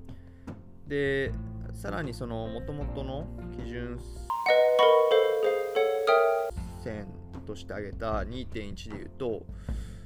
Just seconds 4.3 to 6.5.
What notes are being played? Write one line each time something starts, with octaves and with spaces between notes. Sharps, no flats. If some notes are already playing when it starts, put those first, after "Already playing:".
Already playing: A#5 C6
B4 D#5 F#5
A#4 D#5 F#5 B5 C#6
A4 C5 F5
G#4 C5 F5
A4 C#5 F#5
A#4 C#5 E5 G5 D#6 F6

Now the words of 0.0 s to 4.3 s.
でさらにその元々の基準